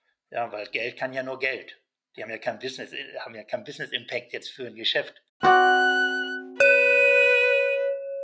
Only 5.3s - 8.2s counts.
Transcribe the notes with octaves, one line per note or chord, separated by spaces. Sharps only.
C4 F#4 D5 F#6
B4 C#5 D#7